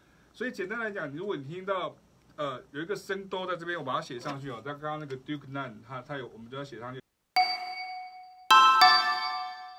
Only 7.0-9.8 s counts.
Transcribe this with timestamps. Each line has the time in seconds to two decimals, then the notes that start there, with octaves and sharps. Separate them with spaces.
7.36 F#5
8.51 A5 C6 E6 G6
8.81 F#5 D6 A6